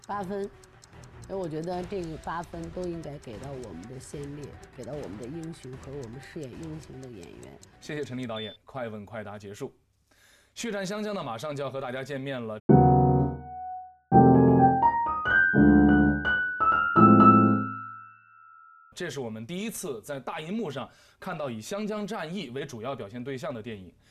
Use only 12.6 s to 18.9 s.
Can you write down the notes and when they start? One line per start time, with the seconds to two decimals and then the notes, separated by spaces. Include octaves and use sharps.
12.69 D#2 C#3 F#3 B3 F#5
14.12 F2 C3 D#3 F#3 A3 G5
14.34 G#5
14.48 G#5
14.59 G5
14.82 A#5
15.06 D#6
15.25 F#6
15.30 G6
15.53 D2 D3 F3 G#3
15.89 F#6
16.25 F#6
16.60 E6
16.72 F6
16.95 A2 F3 G#3 C4 E6
17.20 E6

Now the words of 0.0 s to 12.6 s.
八分。所以我觉得这个八分都应该给到我们的先烈，给到我们的英雄和我们饰演英雄的演员。谢谢陈立导演，快问快答结束。血战湘江呢，马上就要和大家见面了。